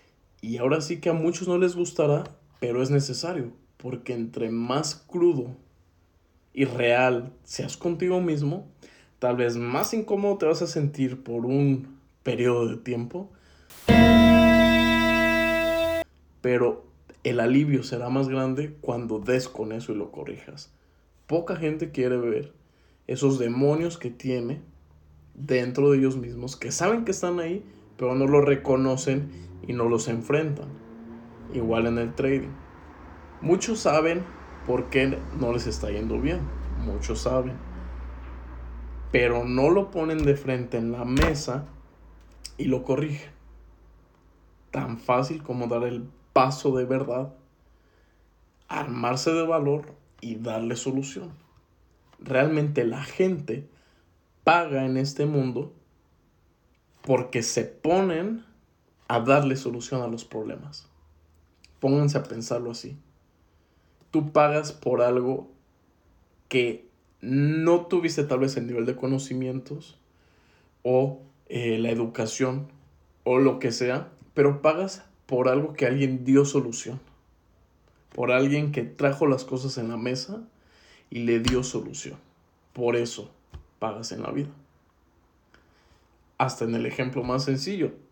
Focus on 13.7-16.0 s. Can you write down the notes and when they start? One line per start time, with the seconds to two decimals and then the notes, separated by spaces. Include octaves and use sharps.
13.88 E1 A#3 E4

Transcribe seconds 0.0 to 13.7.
Y ahora sí que a muchos no les gustará, pero es necesario, porque entre más crudo y real seas contigo mismo, tal vez más incómodo te vas a sentir por un periodo de tiempo,